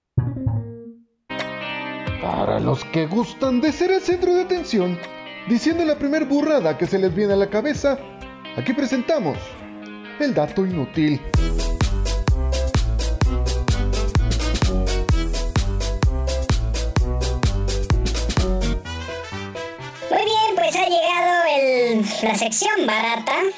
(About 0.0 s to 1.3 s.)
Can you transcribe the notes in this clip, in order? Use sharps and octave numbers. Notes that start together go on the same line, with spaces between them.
A#2
C#4
C4
A2
A#3